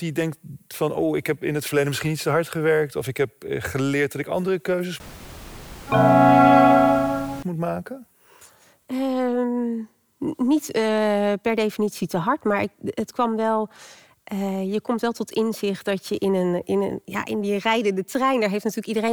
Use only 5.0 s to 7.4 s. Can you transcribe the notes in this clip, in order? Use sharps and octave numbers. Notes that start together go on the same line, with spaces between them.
C3 F#3 B3 C#4 E5 B5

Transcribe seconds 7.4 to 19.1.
moet maken? Ehm, niet uh, per definitie te hard, maar ik, het kwam wel... Uh, je komt wel tot inzicht dat je in een, in een ja, in die rijdende trein, daar heeft natuurlijk iedereen